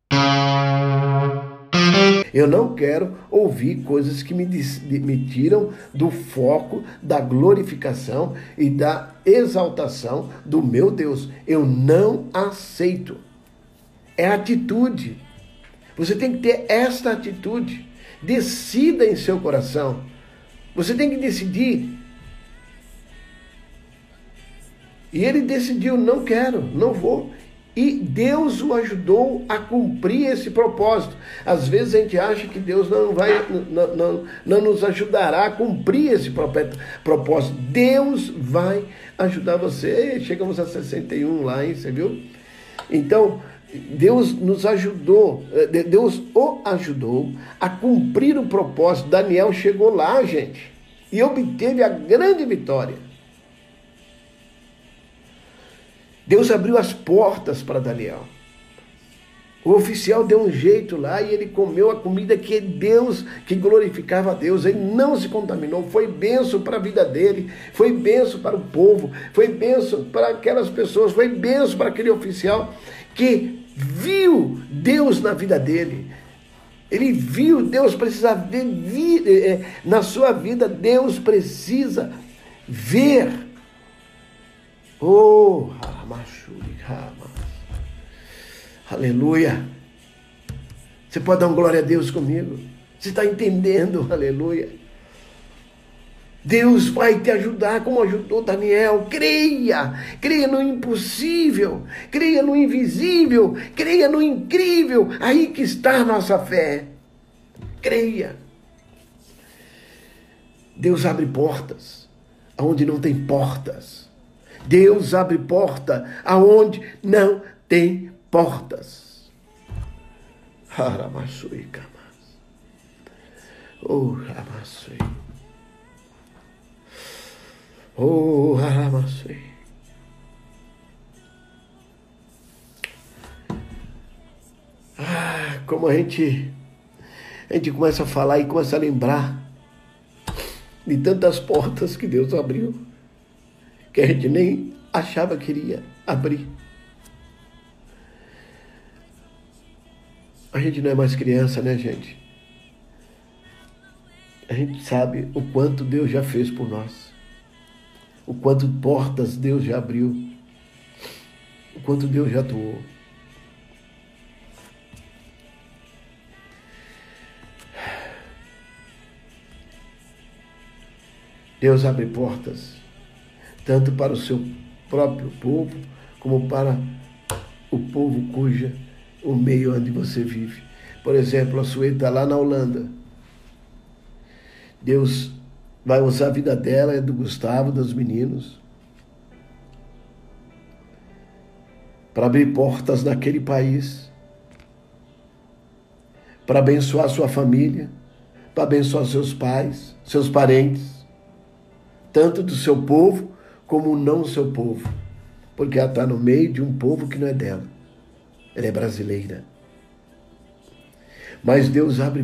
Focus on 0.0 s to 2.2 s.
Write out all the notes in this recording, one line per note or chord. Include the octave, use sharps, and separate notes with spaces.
C#3
F3
G3